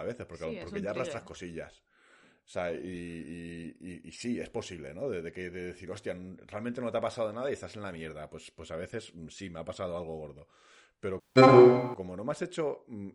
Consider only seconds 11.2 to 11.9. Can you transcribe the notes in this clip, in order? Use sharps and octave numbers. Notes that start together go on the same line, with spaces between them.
C3
C4
C#3
B2